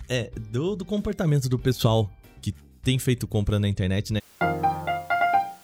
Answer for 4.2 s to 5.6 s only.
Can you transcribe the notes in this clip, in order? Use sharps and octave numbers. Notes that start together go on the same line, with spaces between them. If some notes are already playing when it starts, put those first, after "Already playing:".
F2 D#3 F5
G5
F5
F5
F5
G5